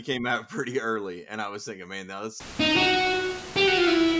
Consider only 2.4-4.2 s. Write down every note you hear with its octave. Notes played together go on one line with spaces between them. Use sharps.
D#4
F#4
G4
F#4
F4
E4